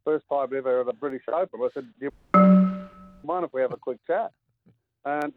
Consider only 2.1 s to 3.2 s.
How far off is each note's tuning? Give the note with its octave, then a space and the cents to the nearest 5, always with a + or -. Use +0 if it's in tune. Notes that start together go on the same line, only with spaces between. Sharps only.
F#3 +10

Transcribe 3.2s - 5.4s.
mind if we have a quick chat?" And